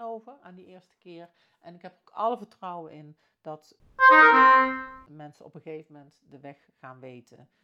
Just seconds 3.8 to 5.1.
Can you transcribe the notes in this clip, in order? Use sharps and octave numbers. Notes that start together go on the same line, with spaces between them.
C5
D#4
A#4
C4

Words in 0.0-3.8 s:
over, aan die eerste keer. En ik heb ook alle vertrouwen in dat